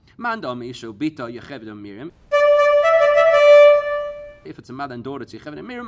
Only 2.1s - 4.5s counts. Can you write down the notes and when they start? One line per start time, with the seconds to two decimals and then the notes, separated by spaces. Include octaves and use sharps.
2.33 D5
2.58 D5
2.83 E5
3.00 D5
3.17 E5
3.33 D5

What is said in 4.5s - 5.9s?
If it's a mother and daughter, it's Yechevet and Miriam.